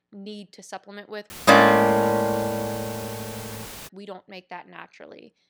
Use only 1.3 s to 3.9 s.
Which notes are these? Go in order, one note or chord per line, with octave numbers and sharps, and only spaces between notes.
A2 G#3 A#3 C#4 D5